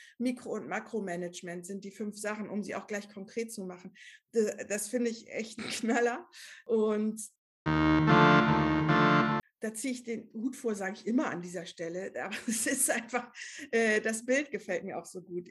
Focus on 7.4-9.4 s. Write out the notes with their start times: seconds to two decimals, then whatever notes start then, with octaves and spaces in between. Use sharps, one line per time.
7.66 D#2
8.07 D3 F3 A3
8.48 D#2
8.88 D3 F3 A3